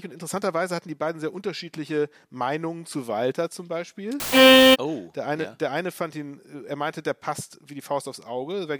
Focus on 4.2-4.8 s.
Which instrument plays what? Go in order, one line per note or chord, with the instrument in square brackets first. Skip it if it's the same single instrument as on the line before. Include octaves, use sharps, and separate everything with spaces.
[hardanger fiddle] C4